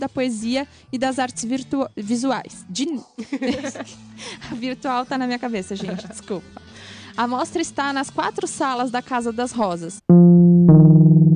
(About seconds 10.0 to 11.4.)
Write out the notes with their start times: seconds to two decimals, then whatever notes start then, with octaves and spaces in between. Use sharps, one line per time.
10.10 F3
10.69 D#3